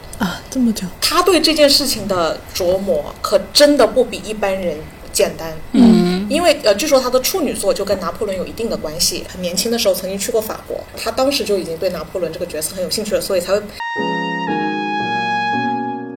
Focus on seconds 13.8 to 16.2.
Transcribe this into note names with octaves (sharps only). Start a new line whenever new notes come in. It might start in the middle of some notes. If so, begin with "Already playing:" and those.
Already playing: A#5
F3 G#3 C#4 G#4 B4
D#3 G#3 D#4 F#4 A#4 G#5
A#2 F#3 A#3
B2 A#3 C#4 F#4